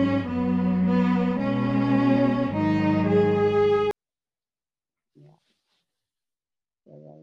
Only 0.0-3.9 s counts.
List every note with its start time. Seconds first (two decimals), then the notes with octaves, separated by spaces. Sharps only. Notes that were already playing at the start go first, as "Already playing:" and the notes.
Already playing: G#2 F#3 C#4
0.27 F#2 F#3 B3
0.84 B3
1.40 B2 G#3 C#4
2.51 G#2 D#3 F#3 D#4
3.08 G#4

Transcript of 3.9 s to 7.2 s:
Yeah, yeah, yeah.